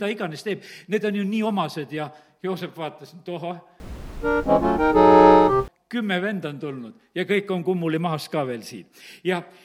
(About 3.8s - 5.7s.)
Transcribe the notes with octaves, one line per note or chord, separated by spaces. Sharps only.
D4 A#4
E3 G#3 C4 C#4
F#3 A3 C#4 F4
D#4 A#4 G5
F#3 D#4 G#4 A4
C3 G4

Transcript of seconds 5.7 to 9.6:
kümme venda on tulnud ja kõik on kummuli mahas ka veel siin. ja,